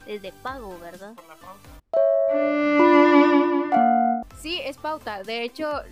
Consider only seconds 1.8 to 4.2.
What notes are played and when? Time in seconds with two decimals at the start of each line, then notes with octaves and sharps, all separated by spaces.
1.94 C#5 E5
2.33 D4
2.79 F4 B5 C7
3.72 A#3 F5 F#5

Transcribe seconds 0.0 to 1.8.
Es de pago, ¿verdad? Por la pausa.